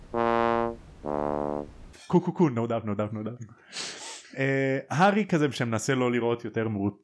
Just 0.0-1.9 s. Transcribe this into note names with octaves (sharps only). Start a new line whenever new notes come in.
A#2
D2